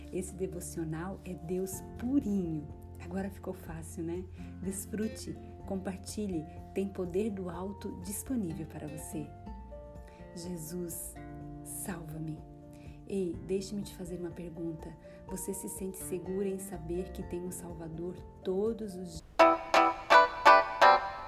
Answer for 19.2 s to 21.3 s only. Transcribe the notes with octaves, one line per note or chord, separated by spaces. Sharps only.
G3 B3 E4
G3 B3 E4
A3 D4 G4 B4
A3 D4 G4 B4
B2 G3 C4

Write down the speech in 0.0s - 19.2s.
esse devocional é Deus purinho. Agora ficou fácil, né? Desfrute, compartilhe, tem poder do alto disponível para você. Jesus, salva-me. Ei, deixe-me te fazer uma pergunta. Você se sente segura em saber que tem um Salvador todos os